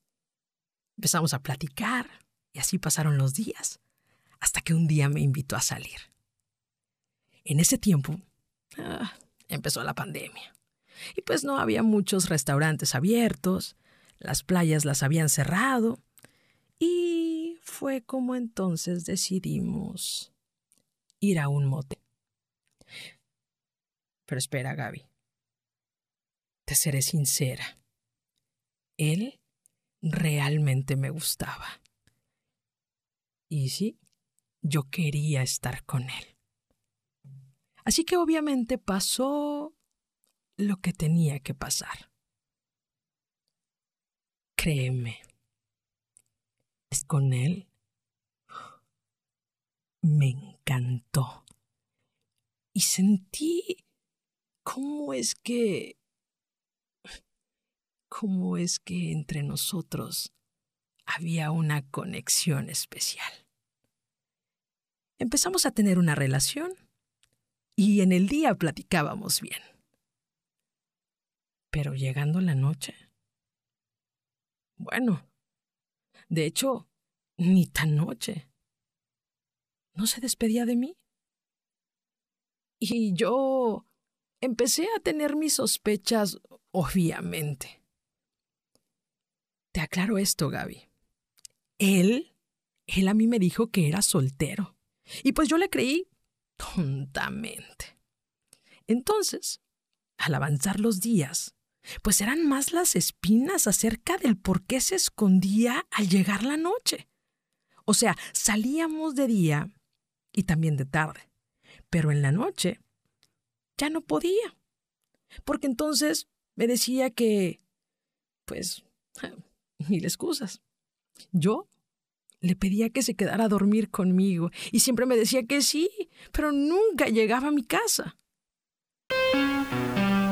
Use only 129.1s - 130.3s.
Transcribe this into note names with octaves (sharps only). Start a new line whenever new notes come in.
C5
C#4
B2
G3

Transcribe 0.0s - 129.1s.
Empezamos a platicar y así pasaron los días, hasta que un día me invitó a salir. En ese tiempo ah, empezó la pandemia y pues no había muchos restaurantes abiertos, las playas las habían cerrado y fue como entonces decidimos ir a un mote. Pero espera, Gaby. Te seré sincera. Él realmente me gustaba. Y sí, yo quería estar con él. Así que obviamente pasó lo que tenía que pasar. Créeme, es con él. Me encantó. Y sentí cómo es que cómo es que entre nosotros había una conexión especial. Empezamos a tener una relación y en el día platicábamos bien. Pero llegando la noche... Bueno, de hecho, ni tan noche. No se despedía de mí. Y yo empecé a tener mis sospechas, obviamente. Te aclaro esto, Gaby. Él, él a mí me dijo que era soltero. Y pues yo le creí tontamente. Entonces, al avanzar los días, pues eran más las espinas acerca del por qué se escondía al llegar la noche. O sea, salíamos de día y también de tarde, pero en la noche ya no podía, porque entonces me decía que, pues, mil excusas. Yo le pedía que se quedara a dormir conmigo y siempre me decía que sí, pero nunca llegaba a mi casa.